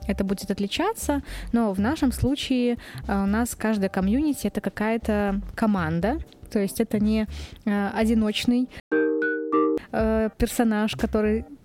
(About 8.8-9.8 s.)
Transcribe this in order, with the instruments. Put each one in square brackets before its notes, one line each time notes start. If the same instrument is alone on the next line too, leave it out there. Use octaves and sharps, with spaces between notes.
[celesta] D#4 G4 A#4 G6
F#6
D#4 G4 A#4 D6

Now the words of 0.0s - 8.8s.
это будет отличаться, но в нашем случае э, у нас каждая комьюнити это какая-то команда, то есть это не э, одиночный